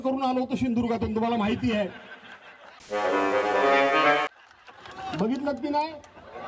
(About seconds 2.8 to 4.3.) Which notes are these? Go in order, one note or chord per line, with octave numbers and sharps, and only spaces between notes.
G#2
F#2
G2
G#2
G#2
G2
C#3
C#3
D#3
D3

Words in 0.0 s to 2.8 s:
करून आलो होतो सिंधुदुर्गातून. तुम्हाला माहिती आहे.